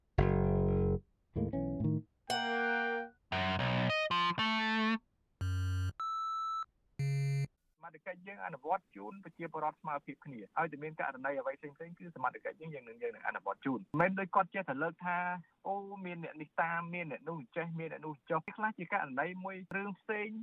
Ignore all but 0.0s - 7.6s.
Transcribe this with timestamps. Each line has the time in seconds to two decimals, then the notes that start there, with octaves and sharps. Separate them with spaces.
0.18 F#1
1.36 D#2 A2 G#3 A#3
1.53 B1 E3 C#4
1.80 A2 D#3
2.30 A#3 F#5 G5
3.32 F#2
3.59 B1
3.90 D#5
4.11 F3
4.39 A3
5.41 F#2
6.00 E6
6.99 C#3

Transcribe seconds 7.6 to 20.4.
សមត្ថកិច្ចយើងអនុវត្តជូនប្រជាពលរដ្ឋស្មើភាពគ្នាហើយតែមានករណីអ្វីផ្សេងៗគឺសមត្ថកិច្ចយើងយើងនឹងយើងនឹងអនុវត្តជូនមិនដូចគាត់ចេះតែលើកថាអូមានអ្នកនេះតាមមានអ្នកនោះចេះមានអ្នកនោះចុះខ្លះជាករណីមួយរឿងផ្សេង